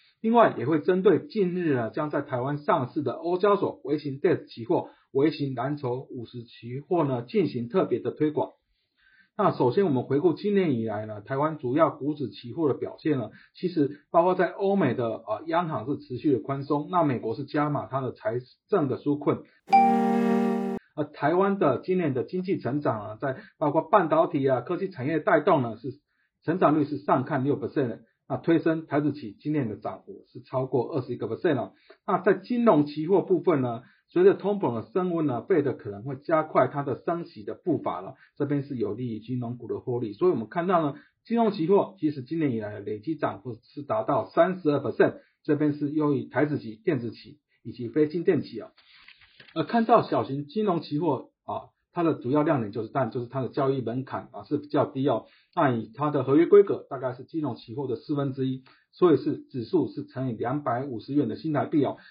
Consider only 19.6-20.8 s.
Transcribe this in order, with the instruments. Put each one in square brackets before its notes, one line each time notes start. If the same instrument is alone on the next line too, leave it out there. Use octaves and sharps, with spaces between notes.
[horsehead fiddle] G3 A#3 [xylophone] G5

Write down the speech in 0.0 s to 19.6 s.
另外也会针对近日呢将在台湾上市的欧交所微型 DEX 期货、微型蓝筹五十期货呢进行特别的推广。那首先我们回顾今年以来呢，台湾主要股指期货的表现呢，其实包括在欧美的啊央行是持续的宽松，那美国是加码它的财政的纾困，